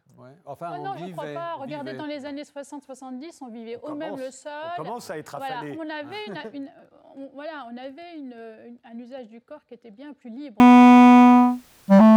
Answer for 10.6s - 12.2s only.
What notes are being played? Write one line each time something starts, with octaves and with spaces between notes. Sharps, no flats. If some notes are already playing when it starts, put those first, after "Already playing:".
Already playing: B3
G3
A3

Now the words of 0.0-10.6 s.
Ouais, Enfin, non, je ne crois pas. Regardez, dans les années 60-70, on vivait au même le sol. On commence à être affalé. on avait, une, voilà, on avait une, un usage du corps qui était bien plus libre.